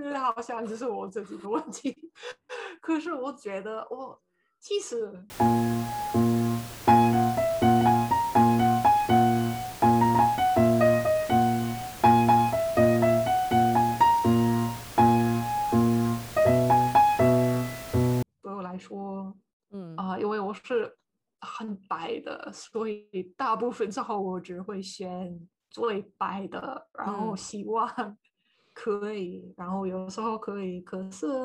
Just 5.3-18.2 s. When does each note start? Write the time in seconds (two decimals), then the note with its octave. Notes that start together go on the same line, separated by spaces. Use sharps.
5.40 A#2 G#5
6.14 A#2
6.87 A#2 G#5
7.13 F#5
7.37 E5
7.61 A#2 F#5
7.81 F#5
7.86 G#5
8.11 A#5
8.35 A#2 G#5
8.59 F#5
8.85 G#5
9.09 A#2 F#5
9.82 A#2 G#5
10.01 A#5
10.15 A#5
10.19 G#5
10.38 F#5
10.56 A#2 E5
10.81 D#5
11.05 D#5
11.29 A#2 F#5
12.04 A#2 G#5
12.28 G#5
12.52 E5
12.77 A#2 D#5
13.02 E5
13.26 F#5
13.51 A#2 F#5
13.75 G#5
14.01 A#5
14.24 A#2
14.98 A#2 G#5
15.72 A#2
16.36 D#5
16.45 B2 E5
16.70 G#5
16.95 G#5
17.19 B2 E5
17.93 B2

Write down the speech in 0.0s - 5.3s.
好像就是我自己的问题。可是我觉得我其实